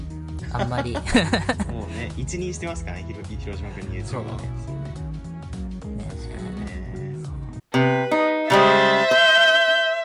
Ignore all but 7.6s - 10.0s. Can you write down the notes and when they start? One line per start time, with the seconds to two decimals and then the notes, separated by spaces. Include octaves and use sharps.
7.74 C3 B4
8.11 D#4
8.50 C#3 G3 G#3 C5 E5 A6
9.11 C5 G6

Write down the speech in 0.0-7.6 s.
あんまり。ね もうね、一任してますからね、ひろ広島君に YouTube はね。そうね。ね